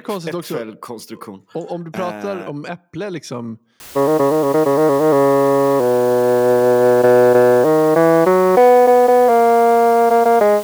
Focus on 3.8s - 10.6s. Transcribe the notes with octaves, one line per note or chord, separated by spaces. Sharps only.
C#3
D#3
C#3
D#3
C#3
D#3
C#3
D#3
C#3
D#3
C#3
B2
B2
B2
D#3
E3
F#3
B3
B3
B3
A#3
A#3
A#3
G#3